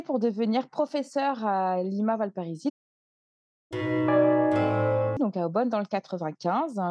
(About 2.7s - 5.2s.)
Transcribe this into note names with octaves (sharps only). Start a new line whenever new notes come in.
B2 D#4
D5 G#5
A2 C4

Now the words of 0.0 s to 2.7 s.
pour devenir professeure à Lima Valparaiso,